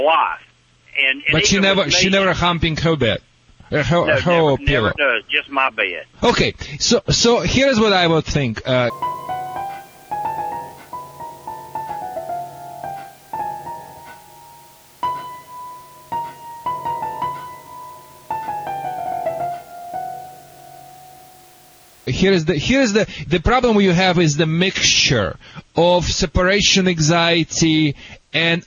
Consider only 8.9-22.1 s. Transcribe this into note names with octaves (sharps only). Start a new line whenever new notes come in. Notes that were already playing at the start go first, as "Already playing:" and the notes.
Already playing: C6
B5
F#5
G5
G#5
A5
G#5
A#5
B5
A#5
A5
A5
G#5
F#5
E5
F5
G5
A5
G#5
A#5
B5
A#5
B5
A#5
A5
B5
A5
G#5
G5
F#5
F5
F#5
F5
E5
F5
F#5